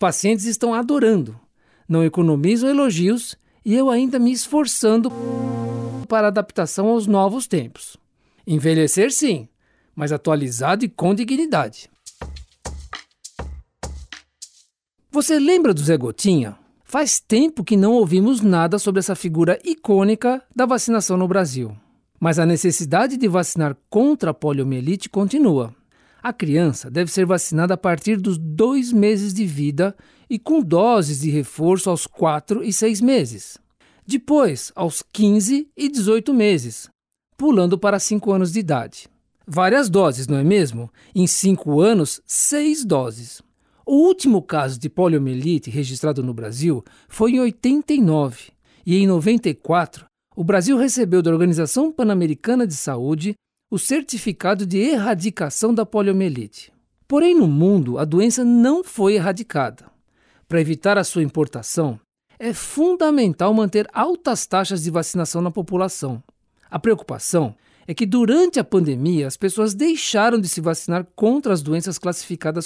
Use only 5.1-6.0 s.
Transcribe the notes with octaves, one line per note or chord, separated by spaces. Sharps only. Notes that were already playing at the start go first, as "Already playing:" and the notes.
Already playing: A#2 A#3 C4